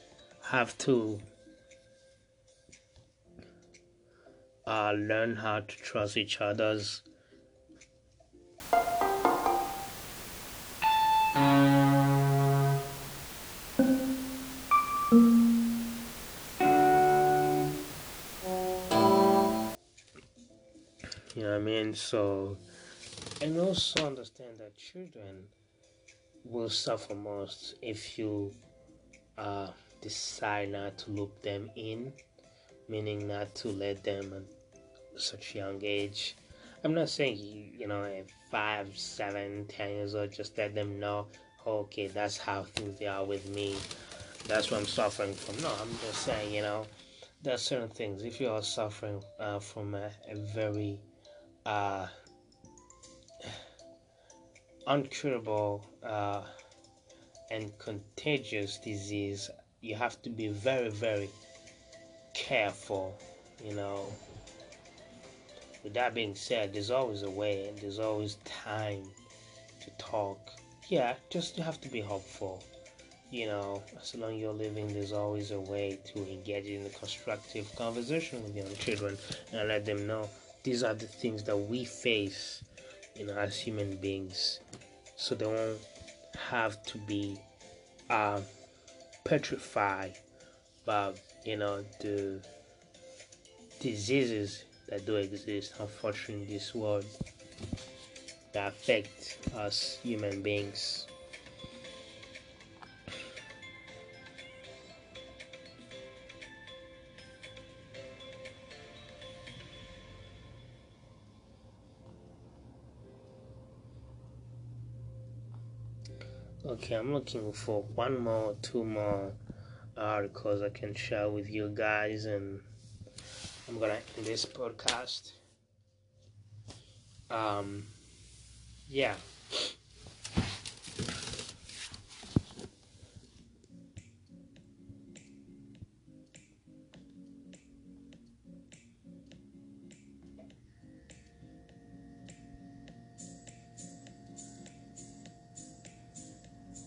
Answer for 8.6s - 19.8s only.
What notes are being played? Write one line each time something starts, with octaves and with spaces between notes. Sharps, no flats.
F5
G4
F4
G5
A5
C#3
C4
D6
A#3
D3 D4 F#4
F#3
A2 G3 E4